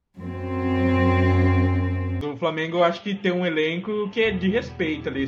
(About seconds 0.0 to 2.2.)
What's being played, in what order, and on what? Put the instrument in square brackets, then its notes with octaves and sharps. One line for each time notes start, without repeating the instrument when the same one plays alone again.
[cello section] F#2 C4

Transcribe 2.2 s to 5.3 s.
O Flamengo eu acho que tem um elenco que é de respeito ali.